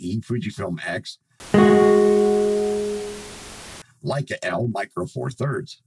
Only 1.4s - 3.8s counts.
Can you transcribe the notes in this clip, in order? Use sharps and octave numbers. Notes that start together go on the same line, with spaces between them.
G#3 F#4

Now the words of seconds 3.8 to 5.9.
Leica L, Micro Four Thirds.